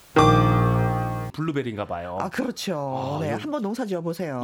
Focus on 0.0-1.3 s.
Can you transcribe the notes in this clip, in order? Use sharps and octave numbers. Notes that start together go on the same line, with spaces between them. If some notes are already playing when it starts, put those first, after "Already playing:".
A#1 D#3 D6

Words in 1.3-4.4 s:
블루베리인가 봐요. 아, 그렇죠. 아, 네, 한번 농사 지어 보세요.